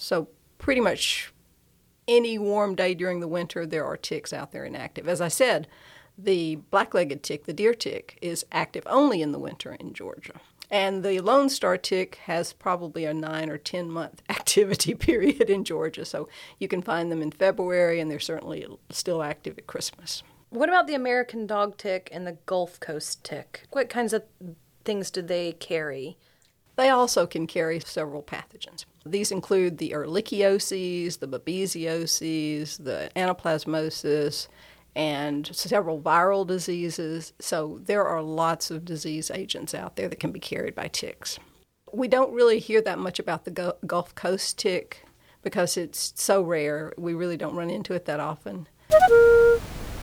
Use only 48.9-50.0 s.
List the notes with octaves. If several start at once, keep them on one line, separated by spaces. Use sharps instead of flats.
D#5
F#5
A#4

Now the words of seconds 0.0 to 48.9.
So, pretty much any warm day during the winter, there are ticks out there inactive. As I said, the black legged tick, the deer tick, is active only in the winter in Georgia. And the Lone Star tick has probably a nine or 10 month activity period in Georgia. So you can find them in February, and they're certainly still active at Christmas. What about the American dog tick and the Gulf Coast tick? What kinds of things do they carry? They also can carry several pathogens. These include the ehrlichioses, the babesioses, the anaplasmosis, and several viral diseases. So there are lots of disease agents out there that can be carried by ticks. We don't really hear that much about the Gulf Coast tick because it's so rare. We really don't run into it that often.